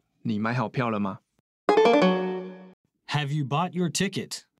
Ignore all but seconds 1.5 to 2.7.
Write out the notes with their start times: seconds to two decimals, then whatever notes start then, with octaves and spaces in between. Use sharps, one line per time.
1.69 G#4
1.77 A4
1.85 A#3
1.93 D4
2.02 F#3